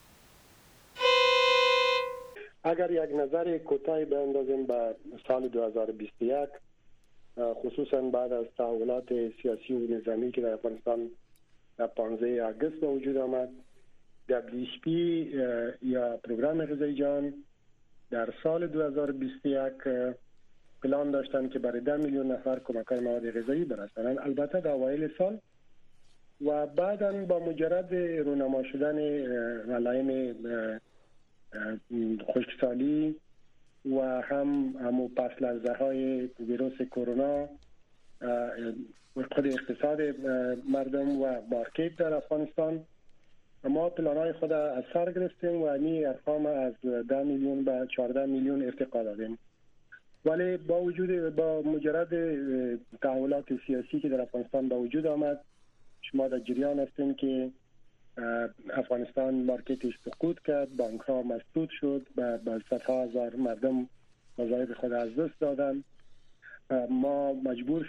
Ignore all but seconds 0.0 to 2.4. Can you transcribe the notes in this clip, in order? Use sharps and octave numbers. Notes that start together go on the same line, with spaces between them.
B4 C5